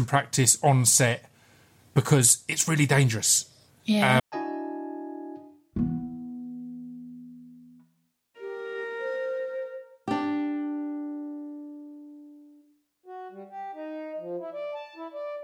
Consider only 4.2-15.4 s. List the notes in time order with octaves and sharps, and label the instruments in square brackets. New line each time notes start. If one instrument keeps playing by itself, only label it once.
[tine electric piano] D4 E4 F#4 D#5 G#5 A5
[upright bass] E3 B3
[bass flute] G4 [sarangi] A#4
[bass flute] C5
[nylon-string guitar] D4 G4
[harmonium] F#4
G3
G4
D#4
F3
E4
D5
A5
E4
D5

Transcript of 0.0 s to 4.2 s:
and practice on set because it's really dangerous yeah.